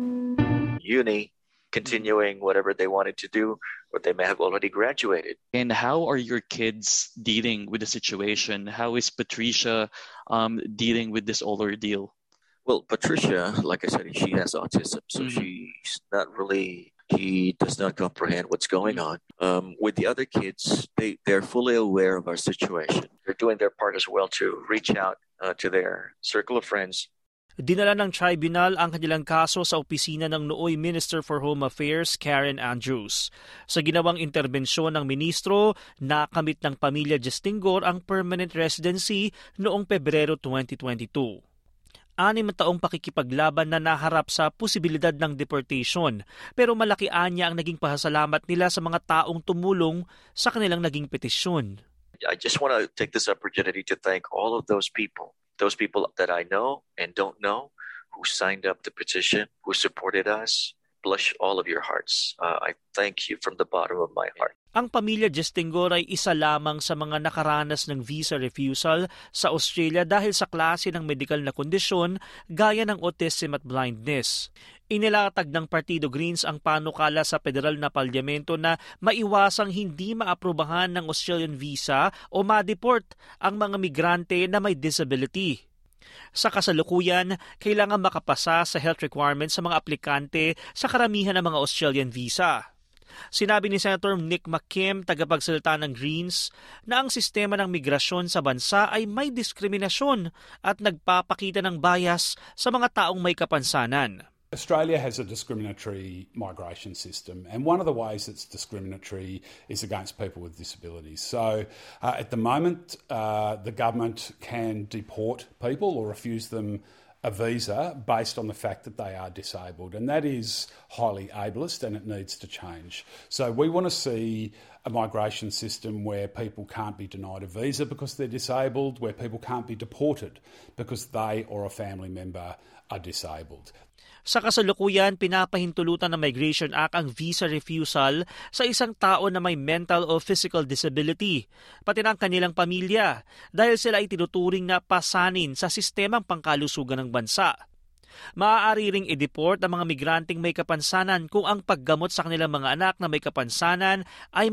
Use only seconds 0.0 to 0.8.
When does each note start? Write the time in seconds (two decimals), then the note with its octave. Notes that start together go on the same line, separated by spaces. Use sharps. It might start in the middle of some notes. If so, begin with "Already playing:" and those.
Already playing: B3
0.38 A#2 D4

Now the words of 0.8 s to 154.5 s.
uni, continuing whatever they wanted to do, or they may have already graduated. And how are your kids dealing with the situation? How is Patricia um, dealing with this ordeal? Well, Patricia, like I said, she has autism, so mm-hmm. she's not really. She does not comprehend what's going on. Um, with the other kids, they they're fully aware of our situation. They're doing their part as well to reach out uh, to their circle of friends Dinala ng tribunal ang kanilang kaso sa opisina ng nooy Minister for Home Affairs Karen Andrews. Sa ginawang interbensyon ng ministro, nakamit ng pamilya Justingor ang permanent residency noong Pebrero 2022 anim na taong pakikipaglaban na naharap sa posibilidad ng deportation pero malaki anya ang naging pasasalamat nila sa mga taong tumulong sa kanilang naging petisyon. I just want to take this opportunity to thank all of those people those people that I know and don't know who signed up the petition, who supported us. Blush all of your hearts. Uh, I thank you from the bottom of my heart. Ang pamilya Justingor ay isa lamang sa mga nakaranas ng visa refusal sa Australia dahil sa klase ng medikal na kondisyon gaya ng autism at blindness. Inilatag ng Partido Greens ang panukala sa federal na parlamento na maiwasang hindi maaprubahan ng Australian visa o ma-deport ang mga migrante na may disability. Sa kasalukuyan, kailangan makapasa sa health requirements sa mga aplikante sa karamihan ng mga Australian visa. Sinabi ni Senator Nick McKim, tagapagsalita ng Greens, na ang sistema ng migrasyon sa bansa ay may diskriminasyon at nagpapakita ng bias sa mga taong may kapansanan. Australia has a discriminatory migration system, and one of the ways it's discriminatory is against people with disabilities. So, uh, at the moment, uh, the government can deport people or refuse them a visa based on the fact that they are disabled, and that is highly ableist and it needs to change. So, we want to see a migration system where people can't be denied a visa because they're disabled, where people can't be deported because they or a family member are disabled. Sa kasalukuyan, pinapahintulutan ng Migration Act ang visa refusal sa isang tao na may mental o physical disability, pati ng kanilang pamilya, dahil sila ay tinuturing na pasanin sa sistemang pangkalusugan ng bansa. Maaari ring i-deport ang mga migranteng may kapansanan kung ang paggamot sa kanilang mga anak na may kapansanan ay